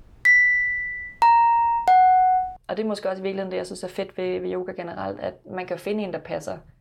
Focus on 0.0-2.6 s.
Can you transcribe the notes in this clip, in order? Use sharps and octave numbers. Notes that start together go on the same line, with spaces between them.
B6
A#5
F#5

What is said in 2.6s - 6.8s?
Og det er måske også i virkeligheden det, jeg synes er fedt ved, ved yoga generelt, at man kan finde en, der passer,